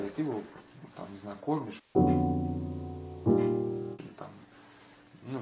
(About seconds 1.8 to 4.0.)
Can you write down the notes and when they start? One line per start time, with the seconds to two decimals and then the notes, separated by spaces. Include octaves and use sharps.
1.95 F2 D3 F#3 B3
3.26 A#2 G3 A#3 D#4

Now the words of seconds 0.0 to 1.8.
и ты его, там, не знаю, кормишь